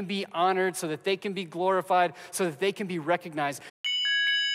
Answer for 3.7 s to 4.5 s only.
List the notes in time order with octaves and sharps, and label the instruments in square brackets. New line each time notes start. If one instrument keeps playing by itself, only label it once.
[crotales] C#7 F#7
G#6
C#7 F#7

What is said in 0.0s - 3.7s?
be honored, so that they can be glorified, so that they can be recognized.